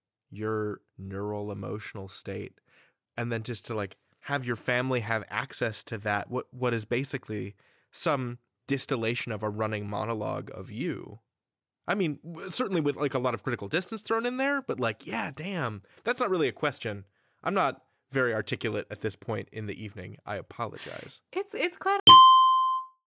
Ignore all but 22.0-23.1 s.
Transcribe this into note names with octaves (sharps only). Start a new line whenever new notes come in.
C6 G7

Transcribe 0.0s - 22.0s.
your neural emotional state and then just to like have your family have access to that what what is basically some distillation of a running monologue of you i mean certainly with like a lot of critical distance thrown in there but like yeah damn that's not really a question i'm not very articulate at this point in the evening i apologize it's it's quite